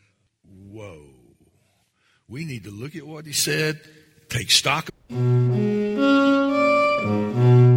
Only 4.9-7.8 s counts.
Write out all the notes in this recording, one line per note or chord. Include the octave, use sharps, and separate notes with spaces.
B2
G#3
C#4
D5
G#2
B2